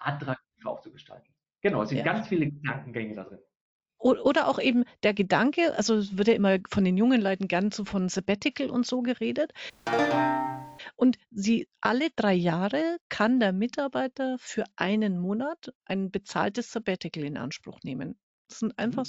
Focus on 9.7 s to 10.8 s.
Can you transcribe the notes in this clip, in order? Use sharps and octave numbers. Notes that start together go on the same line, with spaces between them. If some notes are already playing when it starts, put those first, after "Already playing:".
A#2
A#3
D4
A#2
C3